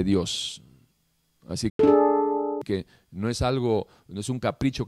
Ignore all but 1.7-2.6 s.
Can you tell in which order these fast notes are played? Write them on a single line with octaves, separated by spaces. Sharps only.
A4 D4 G#4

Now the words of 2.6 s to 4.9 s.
que no es algo, no es un capricho